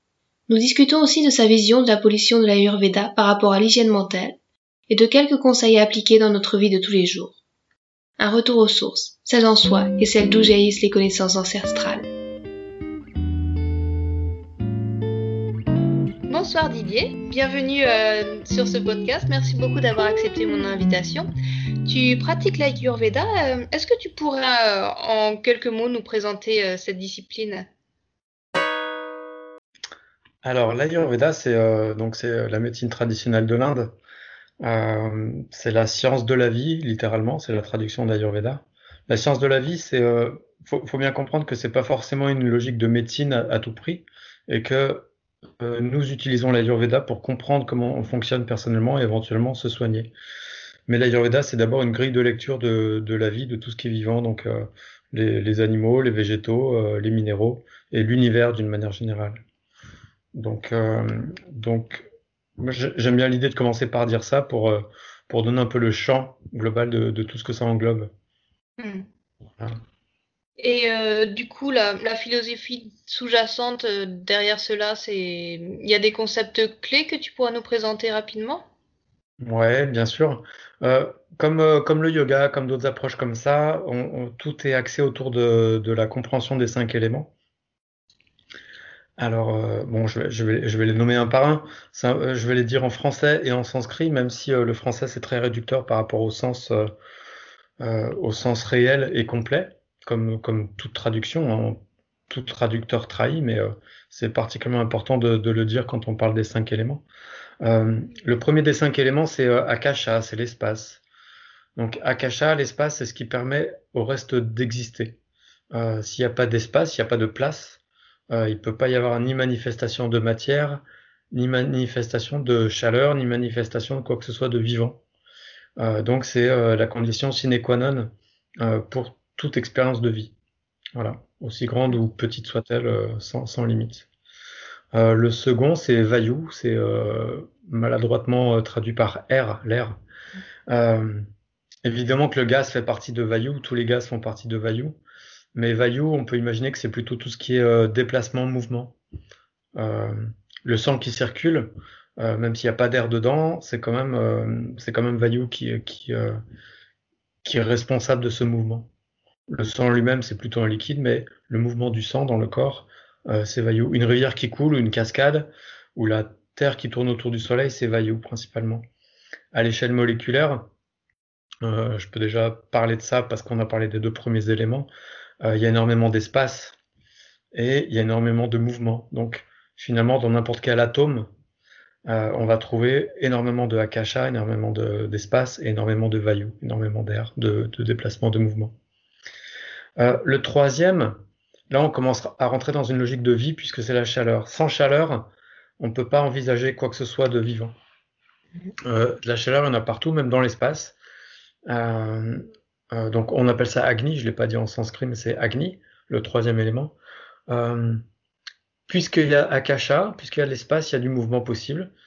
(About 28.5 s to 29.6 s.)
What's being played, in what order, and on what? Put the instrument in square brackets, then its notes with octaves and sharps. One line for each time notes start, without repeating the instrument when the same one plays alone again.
[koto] D#4 B4 C#5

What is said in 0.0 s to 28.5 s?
Nous discutons aussi de sa vision de la pollution de l'Ayurveda par rapport à l'hygiène mentale et de quelques conseils à appliquer dans notre vie de tous les jours. Un retour aux sources, celles en soi et celles d'où jaillissent les connaissances ancestrales. Bonsoir Didier, bienvenue euh, sur ce podcast. Merci beaucoup d'avoir accepté mon invitation. Tu pratiques l'Ayurveda. Euh, est-ce que tu pourrais euh, en quelques mots nous présenter cette discipline?